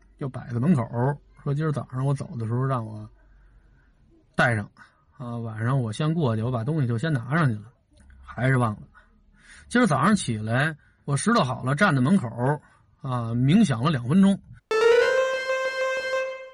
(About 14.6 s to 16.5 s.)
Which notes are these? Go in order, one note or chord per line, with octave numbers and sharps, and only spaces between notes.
A4
A#4
B4
C5